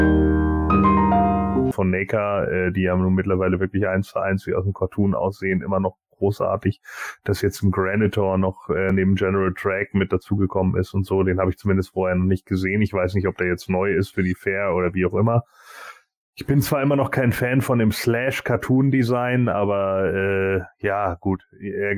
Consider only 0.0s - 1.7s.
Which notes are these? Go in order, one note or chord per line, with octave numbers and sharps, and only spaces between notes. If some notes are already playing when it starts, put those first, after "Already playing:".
Already playing: D#2 D#3 G3 G6
G2 D#3 G3 D#6
C6
A#5
F5
C3